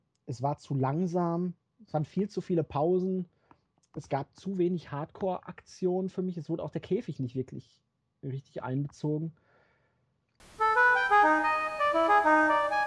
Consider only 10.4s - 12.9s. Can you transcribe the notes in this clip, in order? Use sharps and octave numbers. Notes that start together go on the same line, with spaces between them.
A4
B4
G5
G#4
D#4
D#5
D5
E4
G#4
D#4
D5
G#5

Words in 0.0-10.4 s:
es war zu langsam, es waren viel zu viele Pausen, es gab zu wenig Hardcore-Aktionen für mich, es wurde auch der Käfig nicht wirklich richtig einbezogen.